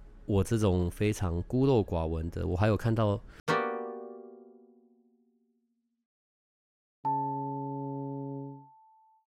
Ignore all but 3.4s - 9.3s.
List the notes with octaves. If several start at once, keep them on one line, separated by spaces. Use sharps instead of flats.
A#3 B3 F#4 G4 D5
C#3 A5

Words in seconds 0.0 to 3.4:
我这种非常孤陋寡闻的，我还有看到